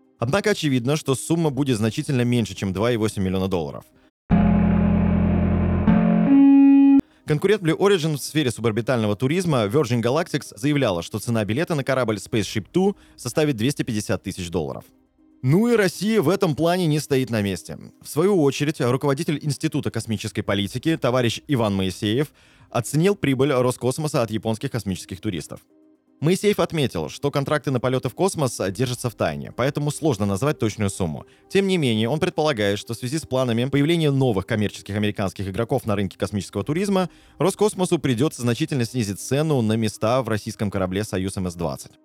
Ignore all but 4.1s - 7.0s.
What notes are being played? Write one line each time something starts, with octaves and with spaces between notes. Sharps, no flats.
F1 F3 G#3
F3 A3
C#4